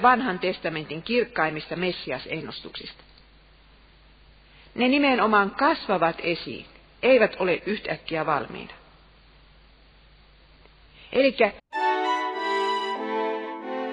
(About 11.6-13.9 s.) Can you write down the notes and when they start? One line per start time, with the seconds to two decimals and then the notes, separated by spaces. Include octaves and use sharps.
11.73 D#4 F#4 A4 A5
12.05 B5
12.35 A3 E4 G4 B5
12.96 A3 C4 E4 A4
13.58 A3 C4 F#4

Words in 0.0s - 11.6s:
vanhan testamentin kirkkaimmista Messias-ennustuksista. Ne nimenomaan kasvavat esiin, eivät ole yhtäkkiä valmiina. Eli